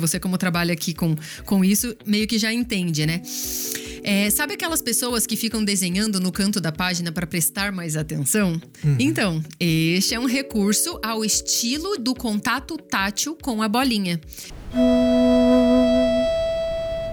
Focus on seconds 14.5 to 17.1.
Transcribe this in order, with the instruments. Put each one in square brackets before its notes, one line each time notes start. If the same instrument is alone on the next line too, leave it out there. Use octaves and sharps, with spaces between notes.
[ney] B3 [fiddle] E5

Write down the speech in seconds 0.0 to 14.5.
Você, como trabalha aqui com, com isso, meio que já entende, né? É, sabe aquelas pessoas que ficam desenhando no canto da página para prestar mais atenção? Então, este é um recurso ao estilo do contato tátil com a bolinha.